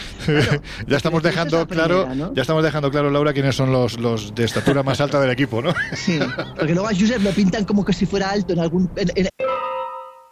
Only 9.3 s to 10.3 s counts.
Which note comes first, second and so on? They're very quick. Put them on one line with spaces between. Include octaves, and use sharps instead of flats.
C5 E6 B5 D#6 A#5